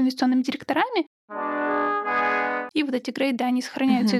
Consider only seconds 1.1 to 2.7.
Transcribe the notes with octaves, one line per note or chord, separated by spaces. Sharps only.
G#3 B3 D4 F#4
G#4
G#3 B3 D4 G#4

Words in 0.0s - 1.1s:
инвестиционными директорами.